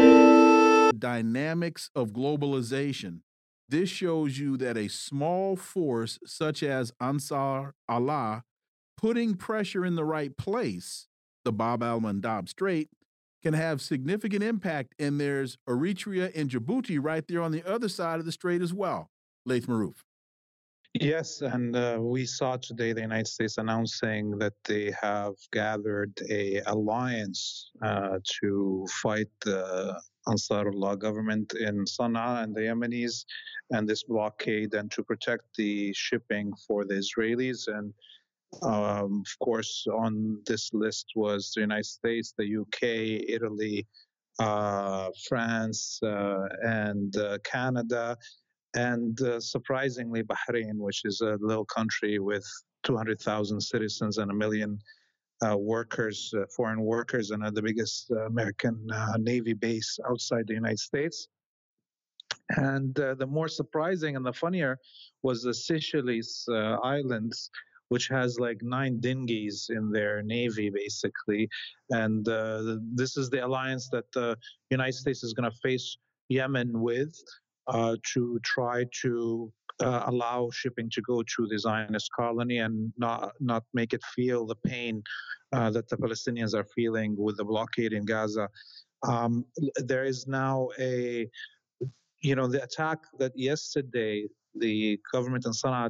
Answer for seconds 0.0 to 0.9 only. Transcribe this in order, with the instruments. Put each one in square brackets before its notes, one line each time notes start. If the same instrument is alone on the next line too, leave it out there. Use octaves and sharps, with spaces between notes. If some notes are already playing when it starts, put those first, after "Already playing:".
Already playing: [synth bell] C4 E4 A#4 D5 [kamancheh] A4